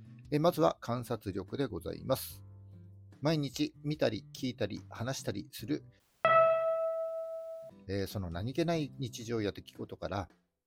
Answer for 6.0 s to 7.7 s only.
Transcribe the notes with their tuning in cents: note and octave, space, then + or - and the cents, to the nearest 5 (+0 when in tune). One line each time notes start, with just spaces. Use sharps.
E5 -15